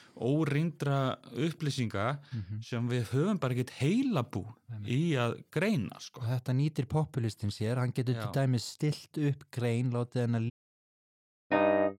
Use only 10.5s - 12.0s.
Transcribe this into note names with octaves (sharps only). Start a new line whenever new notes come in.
G2 D#4 D#5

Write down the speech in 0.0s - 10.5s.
órindra upplýsinga sem við höfum bara ekkert heilabú í að greina sko. og þetta nýtir populistin sér hann getur til dæmis stilt upp grein látið hann að